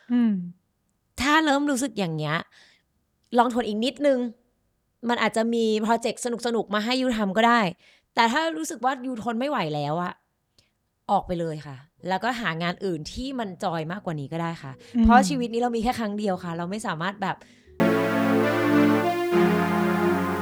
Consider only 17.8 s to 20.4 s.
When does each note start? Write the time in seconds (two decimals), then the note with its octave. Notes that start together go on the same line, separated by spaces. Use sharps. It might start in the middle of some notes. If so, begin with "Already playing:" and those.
Already playing: A2 F3 A3 C#4
18.42 D4
18.72 D4
19.02 F4
19.31 F#2 F3 G#3 F4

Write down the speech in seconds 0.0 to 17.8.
อืมถ้าเริ่มรู้สึกอย่างเงี้ยลองทนอีกนิดนึงมันอาจจะมีโปรเจกต์สนุกๆมาให้ยูทำก็ได้แต่ถ้ารู้สึกว่ายูทนไม่ไหวแล้วอะออกไปเลยค่ะ แล้วก็หางานอื่นที่มันจอยมากกว่านี้ก็ได้ค่ะอืมเพราะชีวิตนี้เรามีแค่ครั้งเดียวค่ะ เราไม่สามารถแบบ